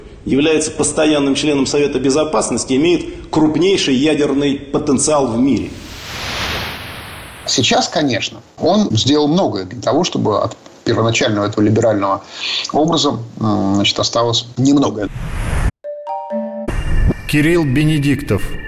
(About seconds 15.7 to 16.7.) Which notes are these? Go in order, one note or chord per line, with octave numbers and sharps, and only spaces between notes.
D5
G5 A#5
A3 D5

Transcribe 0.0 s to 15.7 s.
является постоянным членом Совета Безопасности, имеет крупнейший ядерный потенциал в мире. Сейчас, конечно, он сделал многое для того, чтобы от первоначального этого либерального образа значит, осталось немного.